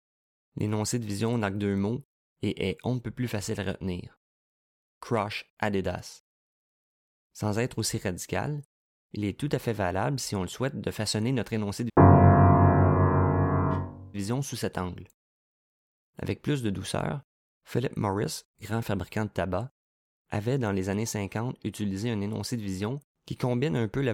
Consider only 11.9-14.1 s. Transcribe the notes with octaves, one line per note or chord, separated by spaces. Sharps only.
G1 F#2 C#3